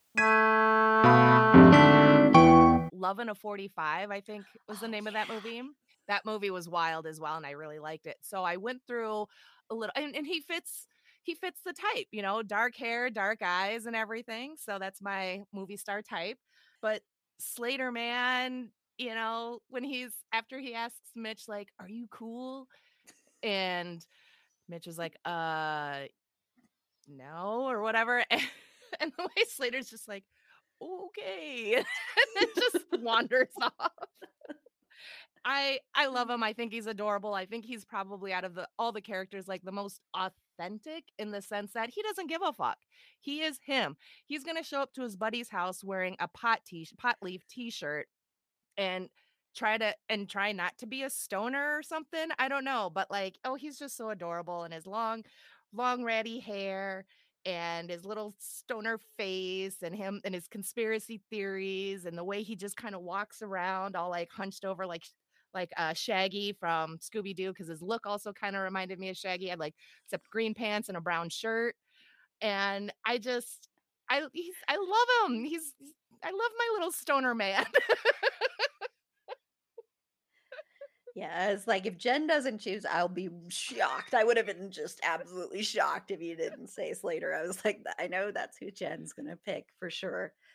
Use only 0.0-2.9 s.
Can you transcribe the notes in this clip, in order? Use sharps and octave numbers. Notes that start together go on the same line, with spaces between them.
A3 G#6 B6 D#7
B2 F5 B5
F2 G#2 C3 D4
G#1 D3 D4 B6
E2 E3 G5 C#6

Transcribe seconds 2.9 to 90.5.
Love and a 45 I think was the Oh, name of that movie. That movie was wild as well and I really liked it. So I went through a little and, and he fits he fits the type, you know, dark hair, dark eyes and everything. So that's my movie star type. But Slater man, you know, when he's after he asks Mitch like, "Are you cool?" and Mitch is like, "Uh, no," or whatever, and the way Slater's just like, "Okay," and then just wanders off. I I love mm-hmm. him. I think he's adorable. I think he's probably out of the all the characters like the most authentic in the sense that he doesn't give a fuck. He is him. He's gonna show up to his buddy's house wearing a pot t pot leaf t-shirt and try to and try not to be a stoner or something. I don't know, but like, oh, he's just so adorable and his long, long ratty hair and his little stoner face and him and his conspiracy theories and the way he just kind of walks around all like hunched over like like uh Shaggy from Scooby Doo because his look also kind of reminded me of Shaggy. I had like except green pants and a brown shirt, and I just I he's I love him. He's I love my little stoner man. Yeah, it's like if Jen doesn't choose, I'll be shocked. I would have been just absolutely shocked if you didn't say Slater. I was like, I know that's who Jen's gonna pick for sure.